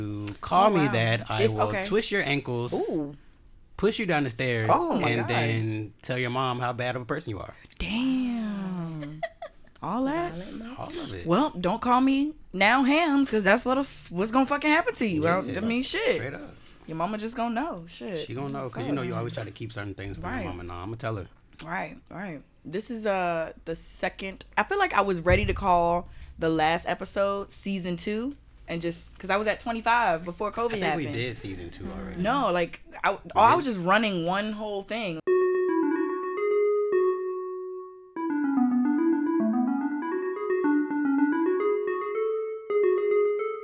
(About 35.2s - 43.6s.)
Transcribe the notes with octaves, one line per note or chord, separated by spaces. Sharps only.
F#4
F#4
F#4
E4
D4
E4
F#4
F#4
F#4
G#4
G#4
F#4
E4
D4
C#4
B3
B3
D4
E4
D4
E4
A3
B3
C#4
D4
D4
E4
F#4
F#4
G#4
F#4
D4
D4
C#4
D4
E4
F#4
G#4
F#4
G#4
A4
G#4
F#4
G#4
G#4
G#4
A4